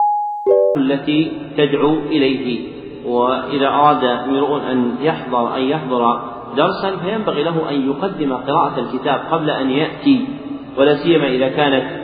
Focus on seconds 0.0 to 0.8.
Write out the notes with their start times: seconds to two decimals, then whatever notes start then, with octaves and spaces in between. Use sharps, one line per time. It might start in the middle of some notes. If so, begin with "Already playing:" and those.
Already playing: G#5
0.46 G4 B4 D5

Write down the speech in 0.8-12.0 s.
التي تدعو إليه. وإذا أراد امرؤ أن يحضر أن يحضر درسا فينبغي له أن يقدم قراءة الكتاب قبل أن يأتي ولا سيما إذا كانت